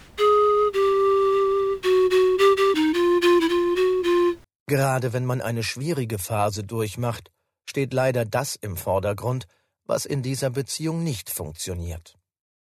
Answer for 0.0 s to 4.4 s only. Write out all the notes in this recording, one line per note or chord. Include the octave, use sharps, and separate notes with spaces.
G#4
G4
F#4
F#4
G4
G4
D#4
F4
F4
E4
F4
F#4
F4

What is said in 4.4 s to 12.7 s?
gerade wenn man eine schwierige Phase durchmacht, steht leider das im Vordergrund, was in dieser Beziehung nicht funktioniert.